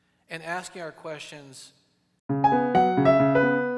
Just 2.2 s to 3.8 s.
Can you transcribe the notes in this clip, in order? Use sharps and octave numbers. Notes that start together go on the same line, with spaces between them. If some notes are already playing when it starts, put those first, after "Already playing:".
C#3
G#5
B3
F#3 F#5
C#3
E5
C#3
B4
B3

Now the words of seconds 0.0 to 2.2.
and asking our questions